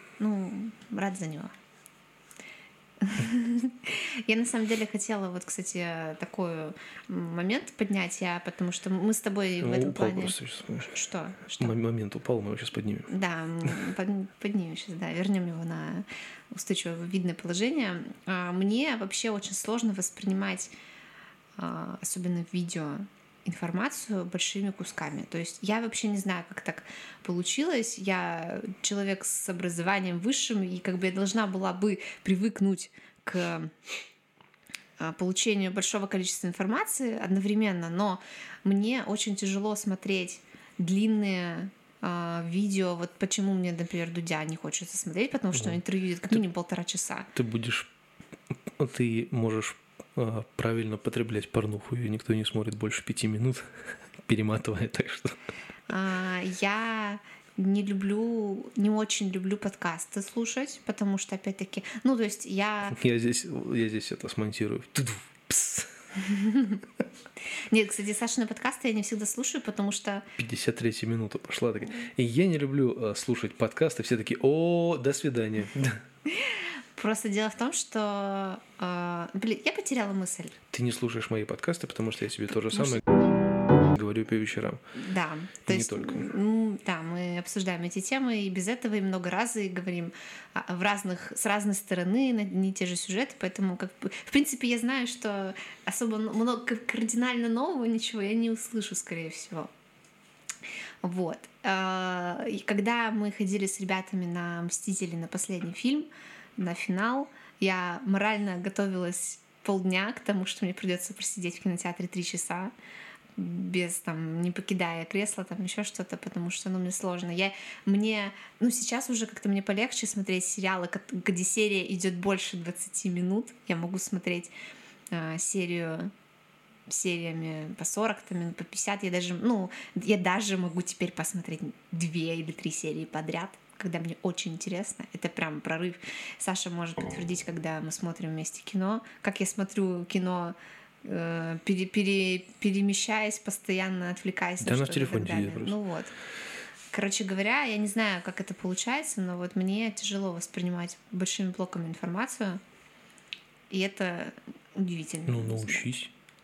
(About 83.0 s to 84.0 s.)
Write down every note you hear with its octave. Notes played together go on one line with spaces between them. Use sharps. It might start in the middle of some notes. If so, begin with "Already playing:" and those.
E2 B2 G3 B4
F#2 D3 F#3 B4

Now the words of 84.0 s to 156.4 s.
говорю по вечерам. Да. И то не есть, только. Да, мы обсуждаем эти темы и без этого, и много раз, и говорим в разных, с разной стороны на не те же сюжеты, поэтому, как бы, в принципе, я знаю, что особо много кардинально нового ничего я не услышу, скорее всего. Вот. А, когда мы ходили с ребятами на «Мстители» на последний фильм, на финал, я морально готовилась полдня к тому, что мне придется просидеть в кинотеатре три часа без там не покидая кресла там еще что-то потому что ну мне сложно. Я мне ну сейчас уже как-то мне полегче смотреть сериалы где серия идет больше 20 минут. Я могу смотреть э, серию сериями по 40 там, по 50 я даже ну я даже могу теперь посмотреть две или три серии подряд когда мне очень интересно. Это прям прорыв. Саша может подтвердить, когда мы смотрим вместе кино. Как я смотрю кино э, пере, пере, перемещаясь, постоянно отвлекаясь да на что-то. телефон Ну вот. Короче говоря, я не знаю, как это получается, но вот мне тяжело воспринимать большими блоками информацию. И это удивительно. Ну, научись.